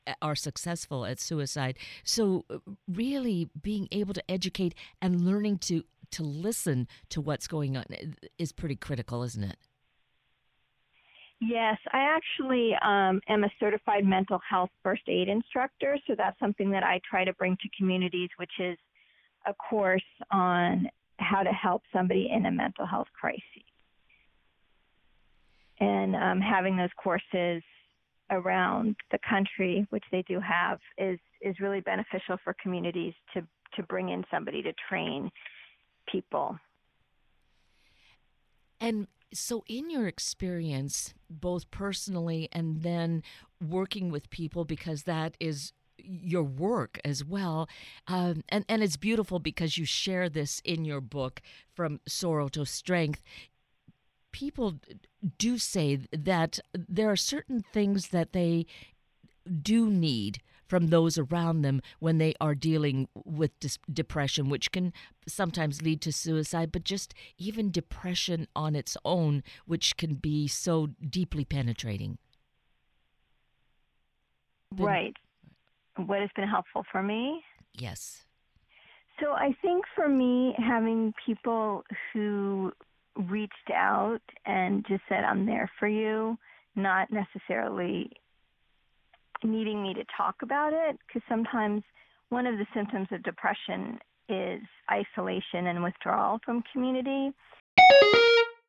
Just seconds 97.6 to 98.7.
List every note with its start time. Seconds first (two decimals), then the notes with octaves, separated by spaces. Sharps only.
97.78 F#5
97.90 C#5
98.02 G#4
98.14 A#4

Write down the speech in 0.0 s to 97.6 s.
are successful at suicide. So, really being able to educate and learning to to listen to what's going on is pretty critical, isn't it? Yes, I actually um, am a certified mental health first aid instructor, so that's something that I try to bring to communities, which is a course on how to help somebody in a mental health crisis. And um, having those courses around the country, which they do have, is is really beneficial for communities to to bring in somebody to train people. And so, in your experience, both personally and then working with people, because that is your work as well, um, and and it's beautiful because you share this in your book, from sorrow to strength. People do say that there are certain things that they do need from those around them when they are dealing with dis- depression, which can sometimes lead to suicide, but just even depression on its own, which can be so deeply penetrating. right. What has been helpful for me? Yes. So I think for me, having people who reached out and just said, I'm there for you, not necessarily needing me to talk about it because sometimes one of the symptoms of depression is isolation and withdrawal from community.